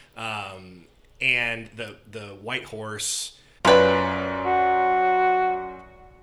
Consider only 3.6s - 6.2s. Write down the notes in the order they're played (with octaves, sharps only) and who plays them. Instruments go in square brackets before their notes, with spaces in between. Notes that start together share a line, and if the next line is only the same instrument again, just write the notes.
[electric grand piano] F#2 C#4 D5 [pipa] F4 B4
[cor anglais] F#4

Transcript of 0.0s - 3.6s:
Um, and the the white horse